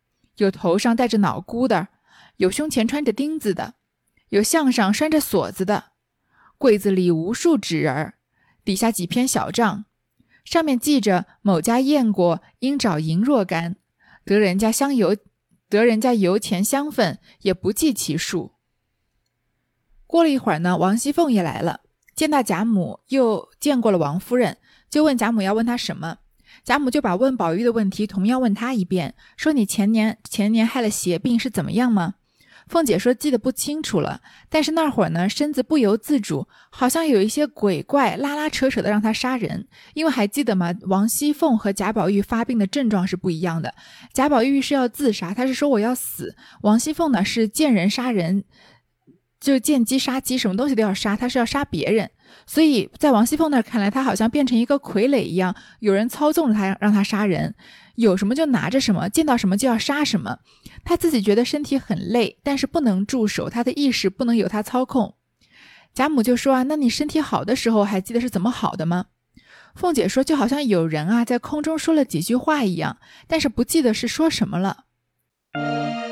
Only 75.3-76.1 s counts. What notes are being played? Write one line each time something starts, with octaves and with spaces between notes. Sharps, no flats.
D3 A#3 D#5 F5 F6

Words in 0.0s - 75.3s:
有头上戴着脑箍的，有胸前穿着钉子的，有项上拴着锁子的。柜子里无数纸人儿，底下几篇小账，上面记着某家验过，应找银若干，得人家香油，得人家油钱香粉，也不计其数。过了一会儿呢，王熙凤也来了。见到贾母，又见过了王夫人，就问贾母要问她什么。贾母就把问宝玉的问题同样问他一遍，说：“你前年前年害了邪病是怎么样吗？”凤姐说：“记得不清楚了，但是那会儿呢，身子不由自主，好像有一些鬼怪拉拉扯扯的让他杀人。因为还记得吗？王熙凤和贾宝玉发病的症状是不一样的。贾宝玉是要自杀，他是说我要死；王熙凤呢是见人杀人。”就见鸡杀鸡，什么东西都要杀，他是要杀别人，所以在王熙凤那儿看来，他好像变成一个傀儡一样，有人操纵着他，让他杀人，有什么就拿着什么，见到什么就要杀什么。他自己觉得身体很累，但是不能住手，他的意识不能由他操控。贾母就说啊，那你身体好的时候还记得是怎么好的吗？凤姐说，就好像有人啊在空中说了几句话一样，但是不记得是说什么了。